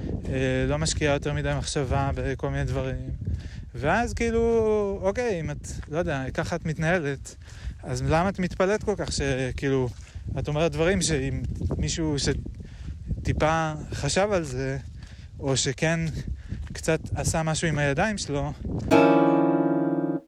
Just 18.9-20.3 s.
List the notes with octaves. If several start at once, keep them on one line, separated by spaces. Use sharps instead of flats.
D#3 F3 C#4 D4 E4